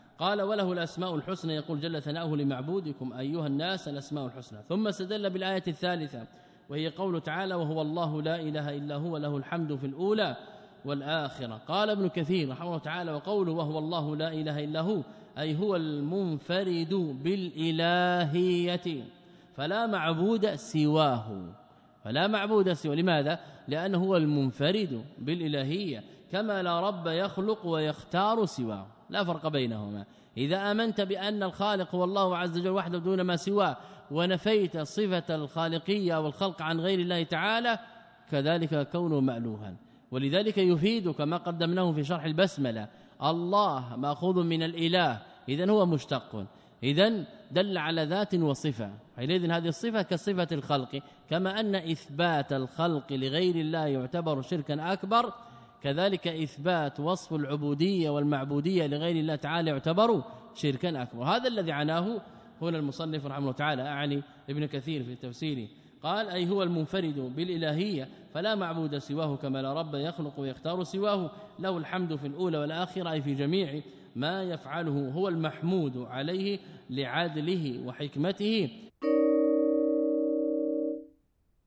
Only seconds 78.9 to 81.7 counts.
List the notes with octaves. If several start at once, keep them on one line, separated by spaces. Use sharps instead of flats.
C#4 D#4 A#4 C#5 D5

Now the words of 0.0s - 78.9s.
قال وله الأسماء الحسنى. يقول جل ثناؤه لمعبودكم أيها الناس الأسماء الحسنى. ثم استدل بالآية الثالثة وهي قول تعالى وهو الله لا إله إلا هو له الحمد في الأولى والآخرة. قال ابن كثير رحمه الله تعالى وقوله وهو الله لا إله إلا هو أي هو المنفرد بالإلهية فلا معبود سواه. فلا معبود سواه. لماذا؟ لأنه هو المنفرد بالإلهية كما لا رب يخلق ويختار سواه. لا فرق بينهما. إذا آمنت بأن الخالق هو الله عز وجل وحده دون ما سواه ونفيت صفة الخالقية والخلق عن غير الله تعالى كذلك كونه مألوها. ولذلك يفيد كما قدمناه في شرح البسملة. الله مأخوذ من الإله. اذا هو مشتق. اذا دل على ذات وصفة. حينئذ هذه الصفة كصفة الخلق. كما أن إثبات الخلق لغير الله يعتبر شركا أكبر كذلك إثبات وصف العبودية والمعبودية لغير الله تعالى يعتبر شركا أكبر. هذا الذي عناه هنا المصنف رحمه الله تعالى أعني ابن كثير في تفسيره. قال أي هو المنفرد بالإلهية فلا معبود سواه كما لا رب يخلق ويختار سواه. له الحمد في الأولى والآخرة أي في جميع ما يفعله هو المحمود عليه لعدله وحكمته